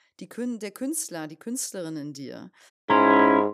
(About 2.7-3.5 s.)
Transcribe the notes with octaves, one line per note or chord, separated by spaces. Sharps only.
G#2 C#4 E4 A#5 C6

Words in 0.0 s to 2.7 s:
die, der Künstler, die Künstlerin in dir